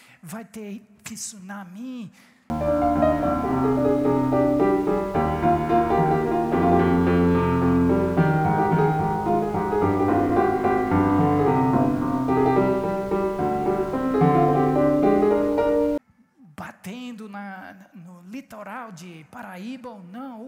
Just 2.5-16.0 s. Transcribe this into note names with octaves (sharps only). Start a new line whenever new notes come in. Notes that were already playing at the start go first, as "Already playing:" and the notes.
Already playing: D#2
D5
D4
F5
D#2
D#5
C2 D5
G4
C3
G#4
D4
G#4
C3 G#4
D4 G4
G3 G4
G3 G#4
D#2 G4
D#2 F4
A#3 F4
G4
D#3
G4
A#3
F4
F2 G4
F4
G4
F2
F2
C3
F2
G3
D#3 G4
G#2
G4
D#3
G#4
G#2 G4
G#3 F4
G#4
G#2 G4
G#4
G2 G4
G4
G#1 F4
F4
G#1 G4
G#1 G4
G2
D3
G#4
C3 G4
G1
C3
C3 G4
G#4
G4
G3
G3
G3
D2
G3
C4
G#4
D3
F4
C4
G4
D4 G4
G#3 G4
G#4
D4 A#4
D4 A#4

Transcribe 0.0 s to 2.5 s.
Vai ter tsunami